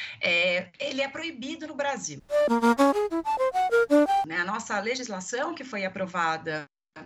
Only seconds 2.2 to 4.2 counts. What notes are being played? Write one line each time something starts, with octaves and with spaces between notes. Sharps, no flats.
D5
A#3
A#3
C#4
G#4
E4
A5
C5
F#5
A#4
D4
G5